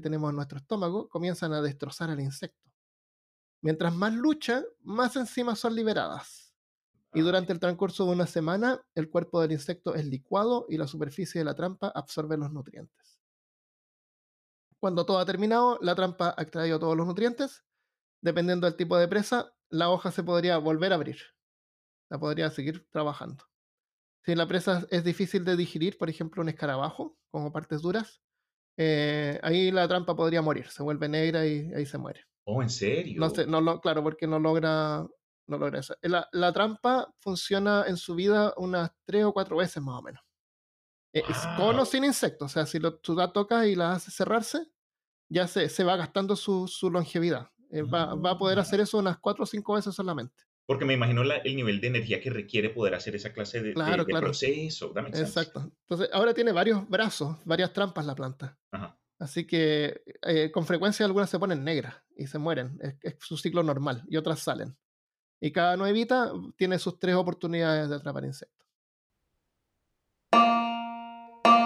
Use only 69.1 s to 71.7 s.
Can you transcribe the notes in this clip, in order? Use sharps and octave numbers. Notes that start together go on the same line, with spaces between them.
A#3
A#3